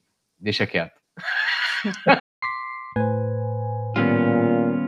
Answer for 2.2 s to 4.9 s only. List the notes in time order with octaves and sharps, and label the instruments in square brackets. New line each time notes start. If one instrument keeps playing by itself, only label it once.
[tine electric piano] C6 D6 B6 [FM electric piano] C7
[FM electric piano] A2 G#5 [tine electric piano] B4 C5
[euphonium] A#2 [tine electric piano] D#3 G3 [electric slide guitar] B3 C#4 F4